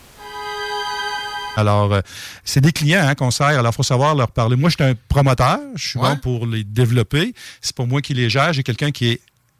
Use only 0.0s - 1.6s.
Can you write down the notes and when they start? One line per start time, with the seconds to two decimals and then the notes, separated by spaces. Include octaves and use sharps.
0.22 G#4 B5 G6